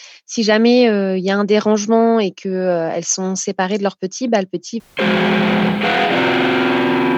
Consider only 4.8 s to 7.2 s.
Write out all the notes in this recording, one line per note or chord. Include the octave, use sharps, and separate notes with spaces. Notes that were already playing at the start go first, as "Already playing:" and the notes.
F2 G#3 F#4 G#4 C5
F#3 E4 G#4 B4 F5 F#5
C4 F4 F#4 D5